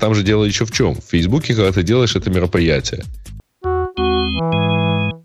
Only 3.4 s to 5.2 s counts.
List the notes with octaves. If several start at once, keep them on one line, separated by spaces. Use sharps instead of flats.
E2 F#4
D#2 G#3 C4 F#4
E3
G#2 G#3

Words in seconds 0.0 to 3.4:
Там же дело еще в чем. В Фейсбуке, когда ты делаешь это мероприятие,